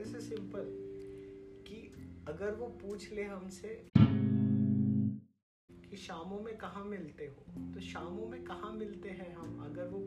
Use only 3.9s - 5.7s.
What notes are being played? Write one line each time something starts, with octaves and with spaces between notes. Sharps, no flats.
G#2 C3 F#3 A3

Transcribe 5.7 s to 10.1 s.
कि शामों में कहाँ मिलते हो तो शामों में कहाँ मिलते हैं हम अगर वो